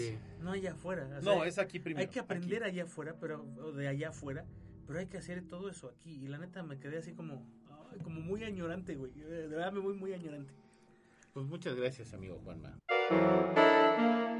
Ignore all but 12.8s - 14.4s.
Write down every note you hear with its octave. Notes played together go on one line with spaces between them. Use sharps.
F#4 A#4 B4 D5 F5
F2 E3 F#3
D4 E4 A4 A#4 C#5 D#5
A#3